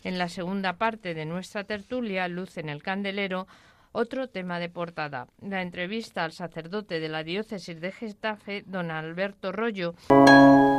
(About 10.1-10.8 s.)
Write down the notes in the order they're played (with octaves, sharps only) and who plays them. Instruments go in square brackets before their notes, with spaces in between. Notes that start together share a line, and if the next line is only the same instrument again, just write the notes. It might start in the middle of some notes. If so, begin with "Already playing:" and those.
Already playing: [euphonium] C#3 [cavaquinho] E4
[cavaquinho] G#5